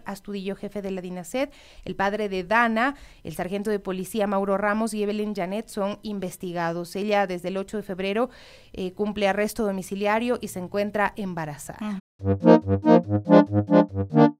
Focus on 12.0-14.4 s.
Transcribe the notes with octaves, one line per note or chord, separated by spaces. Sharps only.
G2
F3 A#3 D#4
G2
F3 A#3 D#4
G#2
F3 G#3 D4
G#2
F3 G#3 D4
G2
D#3 A#3 D4